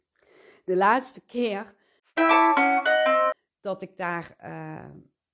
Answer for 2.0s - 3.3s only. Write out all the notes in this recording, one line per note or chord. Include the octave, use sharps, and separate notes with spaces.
E4 E5 G5
C#5 A5 D6
C#4 F#5
D#5 F#5
C4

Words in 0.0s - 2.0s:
De laatste keer